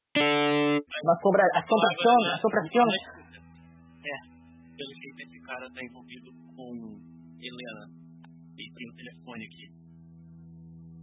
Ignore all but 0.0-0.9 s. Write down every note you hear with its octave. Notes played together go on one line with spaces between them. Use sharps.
D4 A4